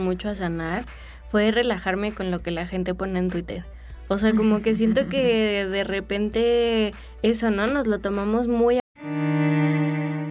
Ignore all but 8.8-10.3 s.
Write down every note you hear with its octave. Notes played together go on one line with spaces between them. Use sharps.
D#3 D4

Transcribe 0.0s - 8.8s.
mucho a sanar, fue relajarme con lo que la gente pone en Twitter. O sea, como que siento que de repente eso, ¿no? Nos lo tomamos muy